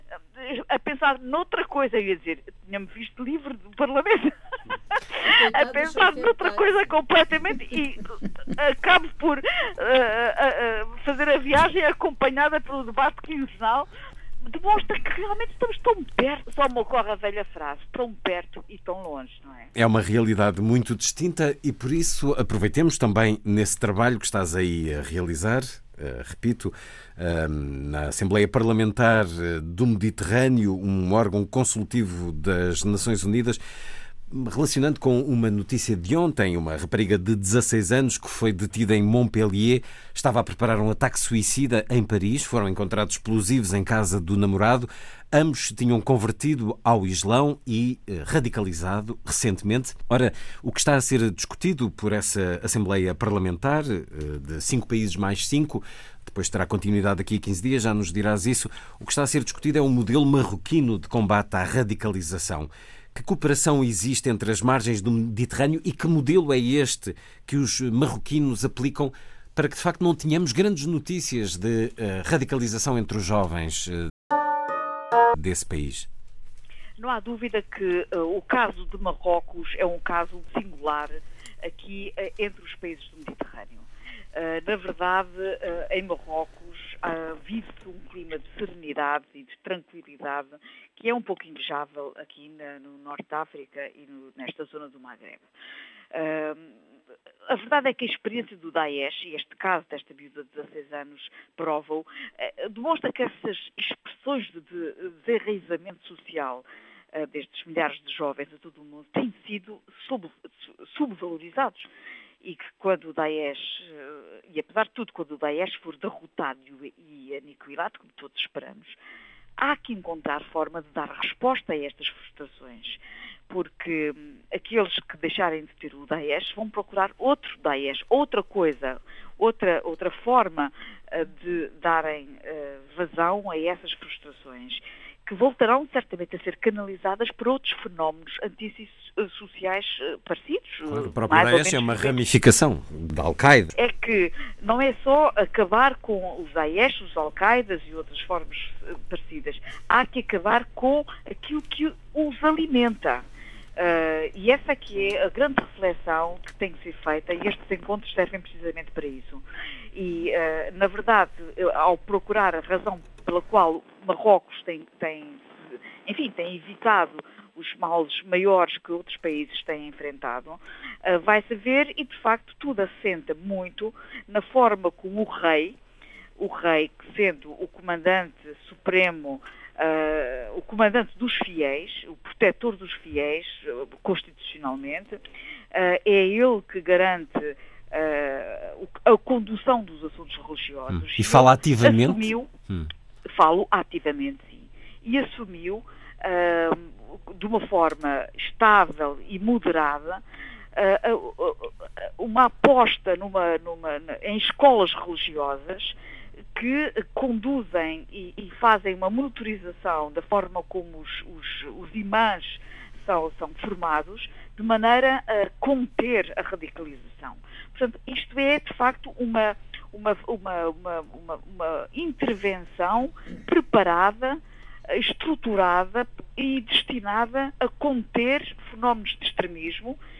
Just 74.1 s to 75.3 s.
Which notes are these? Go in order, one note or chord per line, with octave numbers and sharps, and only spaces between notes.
D4
D#5
A#3